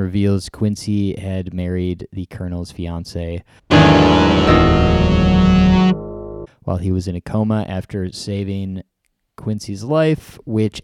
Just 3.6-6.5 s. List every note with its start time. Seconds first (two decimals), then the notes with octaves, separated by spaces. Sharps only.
3.71 G#1 E2 D3 D#3 F#3 A3 G#5
4.47 D1 E2 D#3 F4 D#5 E6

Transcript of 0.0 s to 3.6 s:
reveals Quincy had married the colonel's fiance